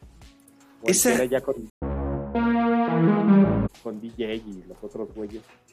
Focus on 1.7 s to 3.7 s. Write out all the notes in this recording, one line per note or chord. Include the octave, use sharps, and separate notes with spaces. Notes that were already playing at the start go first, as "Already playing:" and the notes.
C#2
A#3
E3
G#3
G3
A1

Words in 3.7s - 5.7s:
con DJ y los otros güeyes.